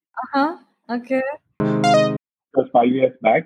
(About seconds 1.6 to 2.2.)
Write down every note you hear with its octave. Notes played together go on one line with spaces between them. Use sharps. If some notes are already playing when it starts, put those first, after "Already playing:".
Already playing: C3 D#3 G#3 C4 D#4
F5
D#5